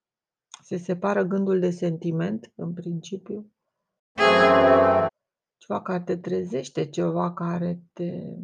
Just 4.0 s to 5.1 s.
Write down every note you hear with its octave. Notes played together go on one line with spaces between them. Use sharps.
F#2 E3 A3 C4 G#4